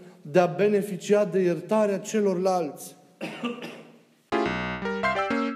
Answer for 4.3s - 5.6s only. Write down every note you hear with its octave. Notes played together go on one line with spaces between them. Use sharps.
A3 C#4 E4 F4 G4 G#4
B1
G3 A#4
C2 E5 F5 C6 G6 C7
G4 D5 G5 E6
A#3 C#4